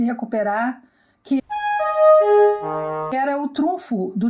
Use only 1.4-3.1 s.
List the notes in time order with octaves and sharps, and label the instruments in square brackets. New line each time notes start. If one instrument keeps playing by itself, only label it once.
[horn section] G#5
D#5
G#4
D#3